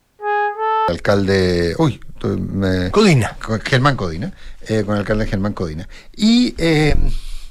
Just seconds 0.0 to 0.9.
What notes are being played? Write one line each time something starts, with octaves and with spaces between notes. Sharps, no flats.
G#4
A4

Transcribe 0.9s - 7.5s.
alcalde, uy, me- Codina. con Germán Codina, eh, con el alcalde Germán Codina. Y, eh,